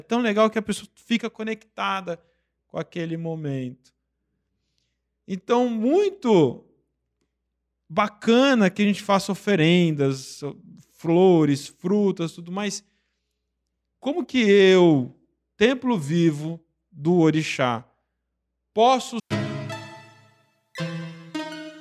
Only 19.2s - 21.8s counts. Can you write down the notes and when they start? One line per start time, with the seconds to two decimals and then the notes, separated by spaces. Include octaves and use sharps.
19.31 A2 C#3 G#3 E4 D#5 E5
19.69 E5 A5
20.75 E3 C5 A6 B6
21.35 D#4 D#5
21.52 F#6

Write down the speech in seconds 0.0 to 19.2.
tão legal que a pessoa fica conectada com aquele momento. Então, muito bacana que a gente faça oferendas, flores, frutas, tudo mais. Como que eu, templo vivo do orixá, posso